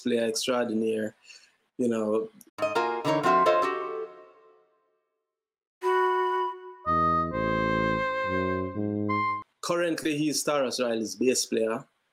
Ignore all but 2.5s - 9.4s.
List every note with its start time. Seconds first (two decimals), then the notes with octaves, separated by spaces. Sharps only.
2.58 G#2 D#5
2.75 A#3 F4 F#4 A#4 G#5
3.05 D3 E3 D4 D#4 A#4 C#5
3.23 F3 C4 F4 F#4 E5
3.46 F4 A4 C5 C#5 D#5 F5
3.62 F#4 G4 A4
5.83 F#4 B5
6.87 E2 D#5
7.33 A1 C5
8.26 F#2
8.75 G#2
9.09 C6